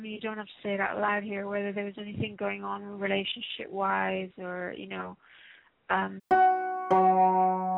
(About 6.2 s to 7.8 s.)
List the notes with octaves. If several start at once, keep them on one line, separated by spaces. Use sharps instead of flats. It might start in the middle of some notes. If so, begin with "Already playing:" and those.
F#4
F#3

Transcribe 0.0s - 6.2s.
mean, you don't have to say it out loud here. Whether there was anything going on relationship wise, or you know, um,